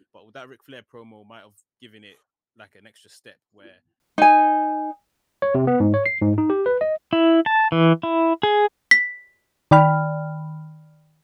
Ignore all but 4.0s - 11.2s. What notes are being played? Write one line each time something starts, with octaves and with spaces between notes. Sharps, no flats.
D#4 G#5
C#5
C3
B3
G#2
C#5
C7
G#2
D#4
G4
B4
D#5
E4
A5
E3
E4
G#4
B6
D#3 D5 G5 B5 F6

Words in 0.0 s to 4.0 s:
But with that Ric Flair promo, might have given it like an extra step where